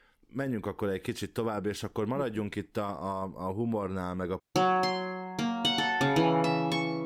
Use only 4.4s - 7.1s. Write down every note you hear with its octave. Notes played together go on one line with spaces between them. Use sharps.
F#3
C6
A#3
F#5
A4
C#3
E3
E5
C#6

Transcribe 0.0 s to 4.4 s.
menjünk akkor egy kicsit tovább, és akkor maradjunk itt a, a, a humornál, meg a